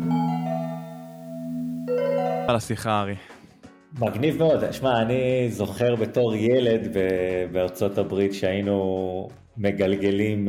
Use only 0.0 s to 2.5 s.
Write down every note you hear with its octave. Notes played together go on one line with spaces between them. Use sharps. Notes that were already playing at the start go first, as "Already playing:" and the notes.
Already playing: E3 B3
G#5
F#5
E5
B4
C#5
B4
F#5
E5
C#5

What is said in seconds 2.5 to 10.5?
על השיחה, ארי? מגניב מאוד. שמע, אני זוכר בתור ילד בארצות הברית שהיינו מגלגלים